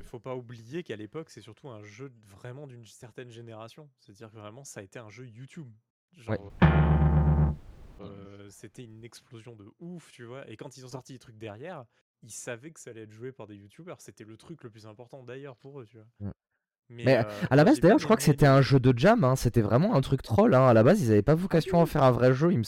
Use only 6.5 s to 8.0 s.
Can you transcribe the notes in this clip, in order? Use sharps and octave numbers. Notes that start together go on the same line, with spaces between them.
D2 D#3 F3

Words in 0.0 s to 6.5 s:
faut pas oublier qu'à l'époque, c'est surtout un jeu vraiment d'une certaine génération. C'est-à-dire que vraiment, ça a été un jeu YouTube. Genre, Ouais.